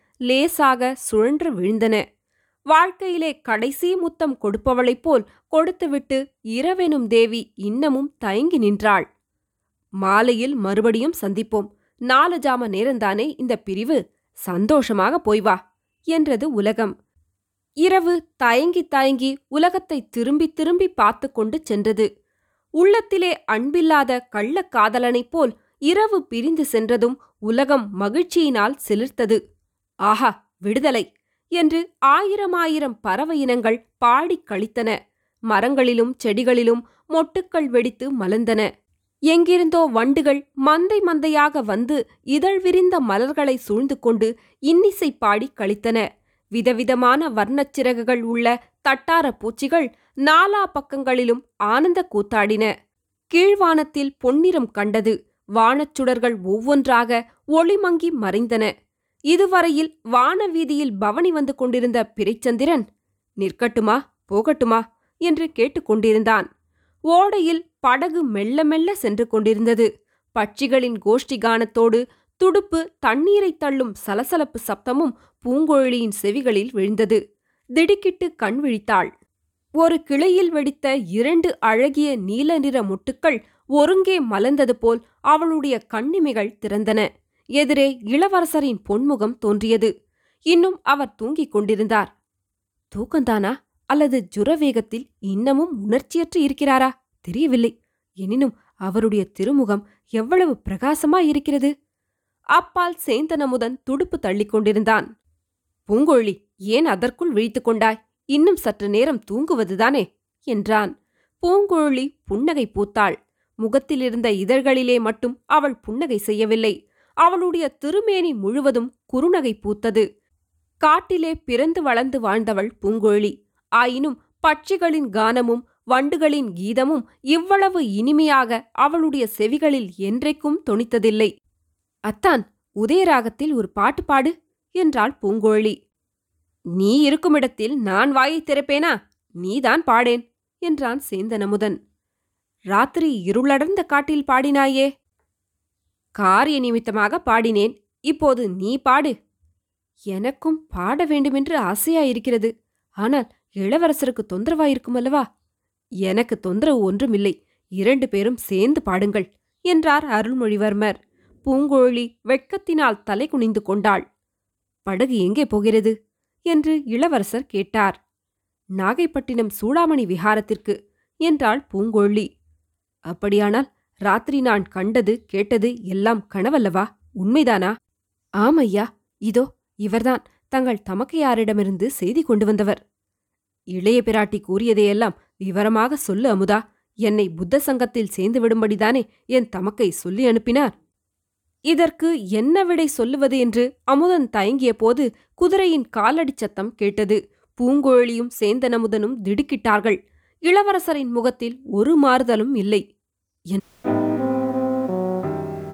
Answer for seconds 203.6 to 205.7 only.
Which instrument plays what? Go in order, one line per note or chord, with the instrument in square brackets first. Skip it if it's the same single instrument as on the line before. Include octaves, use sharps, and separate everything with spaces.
[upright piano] A2 G3 B3 [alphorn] D#4
[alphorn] C4
C4
F#3
[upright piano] F#2 D#3 G3